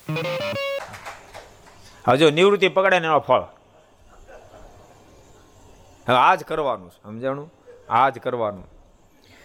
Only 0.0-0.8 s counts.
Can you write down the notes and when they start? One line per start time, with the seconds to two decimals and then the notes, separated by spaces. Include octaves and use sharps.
0.09 D#3
0.16 B4
0.24 D#3 C5
0.40 G#2 D5
0.55 C#5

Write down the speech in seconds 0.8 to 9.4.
હવે નિવૃત્તિ પકડે ને એનો ફળ. હવે આ જ કરવાનું સમજાણું? આ જ કરવાનું.